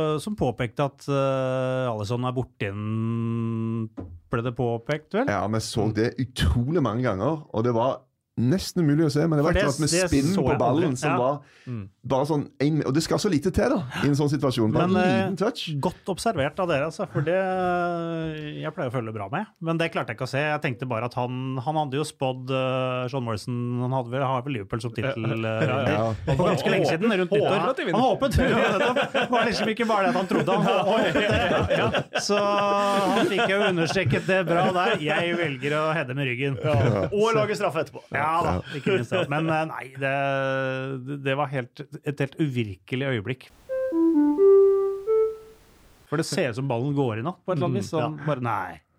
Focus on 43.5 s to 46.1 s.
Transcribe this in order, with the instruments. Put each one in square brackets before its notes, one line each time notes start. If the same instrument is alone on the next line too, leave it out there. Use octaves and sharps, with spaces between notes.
[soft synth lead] C5
E4
D4
G4
A4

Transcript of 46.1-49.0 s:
For det ser ut som ballen går i natt, på et eller annet vis. Sånn, bare nei.